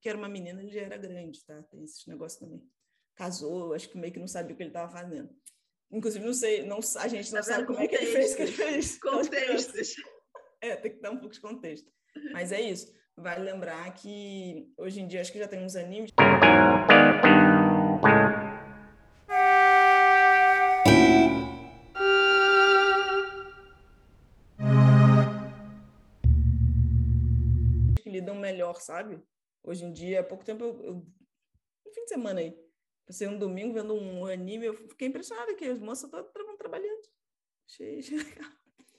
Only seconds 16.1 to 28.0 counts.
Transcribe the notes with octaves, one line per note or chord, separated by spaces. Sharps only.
G1 A#2 C#3 A#4
E2 G#2 F#3 A#4 F#5 G#5
D#3 G#3 B3 D5 F5
G2 D#3 B3
C#2 A2 G#3
G4 F#5
D2 A#2 C#4 E4 G5
G4 F6
C3 G#3 D#5
D2 A#2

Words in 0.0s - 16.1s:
que era uma menina, ele já era grande, tá? Tem esse negócio também. Casou, acho que meio que não sabia o que ele estava fazendo. Inclusive, não sei, não, a gente não tá sabe como é que ele fez que ele fez. Contextos. É, tem que dar um pouco de contexto. Mas é isso. Vale lembrar que hoje em dia acho que já tem uns animes